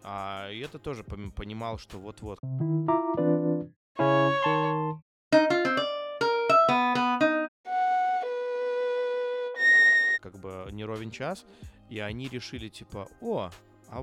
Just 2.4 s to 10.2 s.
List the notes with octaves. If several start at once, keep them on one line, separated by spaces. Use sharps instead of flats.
C3
D#3 E4
E4 F4 E5 A#5 D6
E3 C4 D4 F4 B4 D5
C#3 C#4 E4 C#5
D#3 A5 C6
D#4
F4
C4
D5
A#4
E5
B3
B3
D#4
F#5
B4
A#6